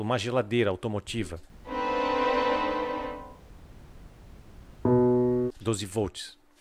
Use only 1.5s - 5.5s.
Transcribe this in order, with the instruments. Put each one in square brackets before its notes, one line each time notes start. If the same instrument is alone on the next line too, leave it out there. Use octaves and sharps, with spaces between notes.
[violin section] A3 B3 C4 D4 D#4 B4
[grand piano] B2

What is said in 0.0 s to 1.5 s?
uma geladeira automotiva,